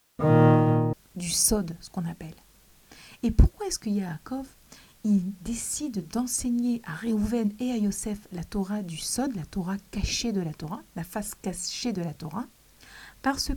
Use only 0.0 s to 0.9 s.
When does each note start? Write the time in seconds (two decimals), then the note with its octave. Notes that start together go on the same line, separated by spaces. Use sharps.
0.20 A#2 D#3